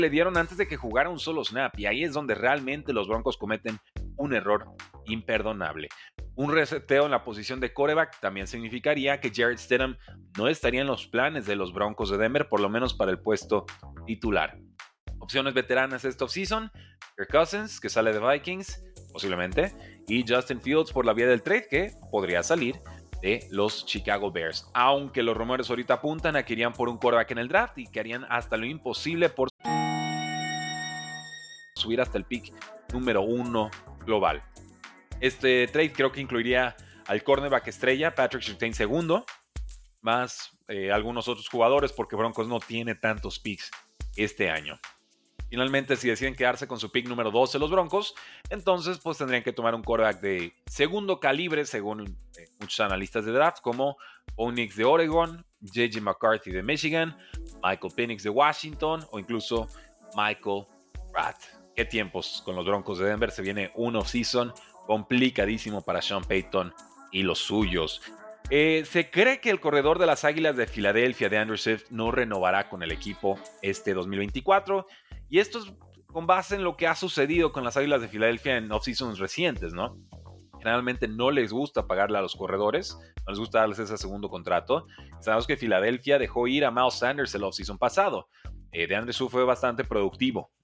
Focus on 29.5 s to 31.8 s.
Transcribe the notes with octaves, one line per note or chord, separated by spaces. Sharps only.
D#3 A#3 F#5 G#5 A#6